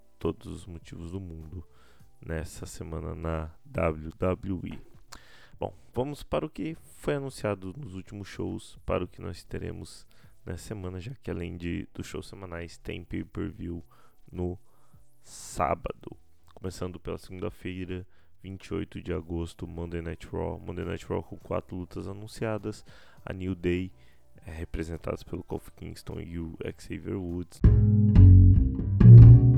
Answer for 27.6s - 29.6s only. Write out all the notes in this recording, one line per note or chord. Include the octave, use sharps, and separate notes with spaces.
G#2 B2
F#1
C2
G2
A#2 F#3
C#2 B2